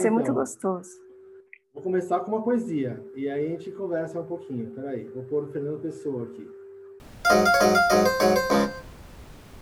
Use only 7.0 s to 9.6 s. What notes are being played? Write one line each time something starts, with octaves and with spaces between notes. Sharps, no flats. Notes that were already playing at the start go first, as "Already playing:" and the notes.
F5
G#2 F#3 D#5
F5
C#5
G#2 F#3 D#5
F5
G#2 F#3 D#5
C5
G#2 F#3 C#5
C5
C#2 C#3 F3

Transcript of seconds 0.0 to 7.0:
então. muito gostoso. Vou começar com uma poesia e aí a gente conversa um pouquinho. Peraí, vou pôr o Fernando Pessoa aqui.